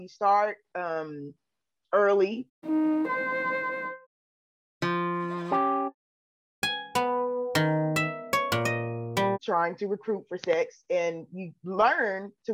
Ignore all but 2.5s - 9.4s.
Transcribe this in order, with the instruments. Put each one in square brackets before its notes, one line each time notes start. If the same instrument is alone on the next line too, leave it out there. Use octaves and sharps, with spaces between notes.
[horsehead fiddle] D#4
C5
[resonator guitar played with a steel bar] F3
[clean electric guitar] C#4 G4
[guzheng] G#5
B3
D#3
E5
C#5
A#2
D#5
G3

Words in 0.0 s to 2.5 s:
you start um, early